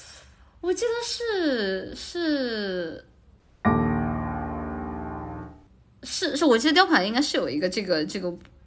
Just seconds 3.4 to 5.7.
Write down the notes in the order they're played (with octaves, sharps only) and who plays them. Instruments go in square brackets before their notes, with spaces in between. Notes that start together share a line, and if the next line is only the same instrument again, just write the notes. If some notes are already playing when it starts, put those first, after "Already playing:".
[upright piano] A#1 D#2 A4 D6 A#6